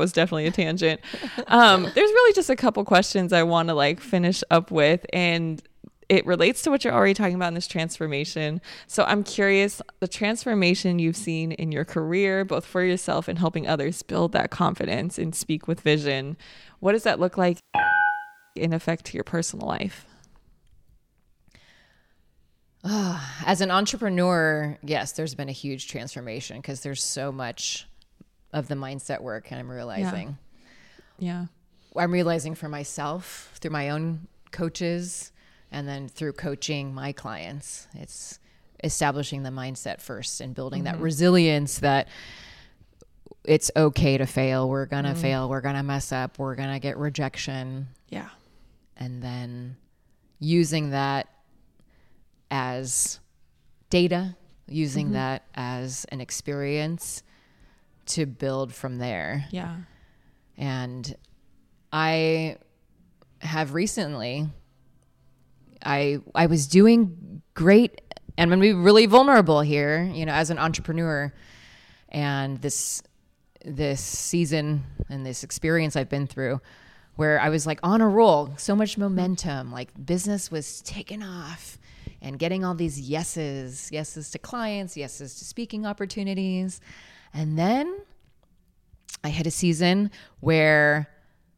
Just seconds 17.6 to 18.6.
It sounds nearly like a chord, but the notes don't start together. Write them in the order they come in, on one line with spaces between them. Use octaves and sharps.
G#5 G6 F#6